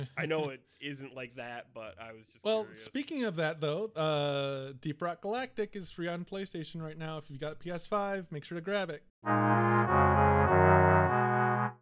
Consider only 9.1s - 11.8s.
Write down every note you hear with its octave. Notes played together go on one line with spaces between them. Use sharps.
A#2 G#3 D#4
F4
F2 C#3 G#3 F#4
G#4
F#2 D#3 F#3 F#4
B2 G#3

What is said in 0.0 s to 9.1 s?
I know it isn't like that, but I was just Well, curious. speaking of that though, uh, Deep Rock Galactic is free on PlayStation right now. If you've got PS5, make sure to grab it.